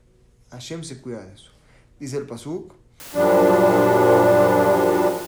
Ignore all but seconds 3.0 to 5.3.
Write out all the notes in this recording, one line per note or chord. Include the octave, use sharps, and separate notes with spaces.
F#2 A#2 F3 G3 D4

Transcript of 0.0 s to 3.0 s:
Hashem se cuida de eso. Dice el Pasuk,